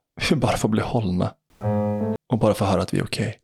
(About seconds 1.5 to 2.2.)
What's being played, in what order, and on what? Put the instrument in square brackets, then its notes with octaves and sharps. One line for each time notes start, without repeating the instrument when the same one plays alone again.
[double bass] G#2
[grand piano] A3